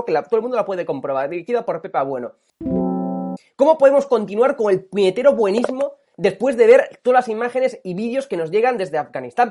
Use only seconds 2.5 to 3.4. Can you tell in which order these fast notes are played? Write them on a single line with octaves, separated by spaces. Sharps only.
E4 C4 F#3 A4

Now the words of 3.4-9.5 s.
¿Cómo podemos continuar con el puñetero buenismo después de ver todas las imágenes y vídeos que nos llegan desde Afganistán?